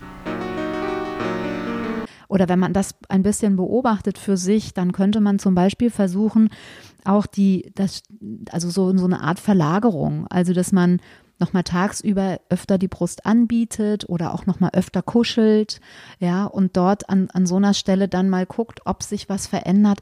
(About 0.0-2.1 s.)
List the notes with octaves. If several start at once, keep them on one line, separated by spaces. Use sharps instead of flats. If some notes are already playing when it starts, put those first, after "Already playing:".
Already playing: C3 F#3 D4
A#2 F#3 D#4
F#4
D#4
F#4
G4
F#4
F#4
A#2 F#3 D#4
D4
A#3
A3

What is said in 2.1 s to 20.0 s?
oder wenn man das ein bisschen beobachtet für sich, dann könnte man zum Beispiel versuchen, auch die, das, also so, so eine Art Verlagerung, also dass man nochmal tagsüber öfter die Brust anbietet oder auch nochmal öfter kuschelt, ja, und dort an, an so einer Stelle dann mal guckt, ob sich was verändert